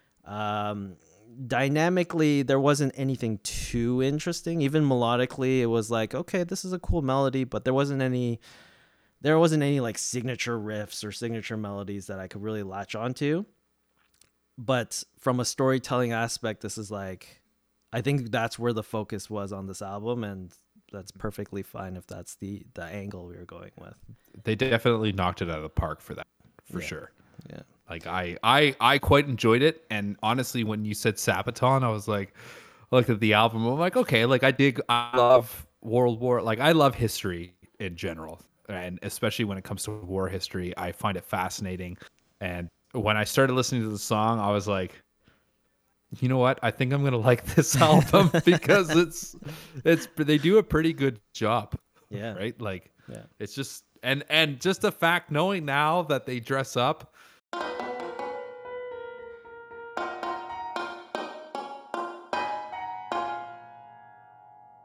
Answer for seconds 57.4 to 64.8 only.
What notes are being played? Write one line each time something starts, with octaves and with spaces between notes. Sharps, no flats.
F4
D#4 B4
B3 B4
F3 A#4
C#4 B4
B4
A#4
A#4
A#4
A#4
F4 D#5 F#5
F4 F#5 A#5
F#5 A#5
F4
D#4
C#4
F4
D#4 G#5 B5
F#5 A#5
F4 F5 G#5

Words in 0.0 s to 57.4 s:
Um, dynamically, there wasn't anything too interesting. Even melodically, it was like, okay, this is a cool melody, but there wasn't any there wasn't any like signature riffs or signature melodies that I could really latch onto. But from a storytelling aspect, this is like I think that's where the focus was on this album and that's perfectly fine if that's the the angle we were going with. They definitely knocked it out of the park for that, for yeah. sure. Yeah. Like I I I quite enjoyed it, and honestly, when you said Sabaton, I was like, I looked at the album, I'm like, okay, like I dig, I love World War, like I love history in general, and especially when it comes to war history, I find it fascinating. And when I started listening to the song, I was like, you know what? I think I'm gonna like this album because it's it's they do a pretty good job. Yeah. Right. Like. Yeah. It's just and and just the fact knowing now that they dress up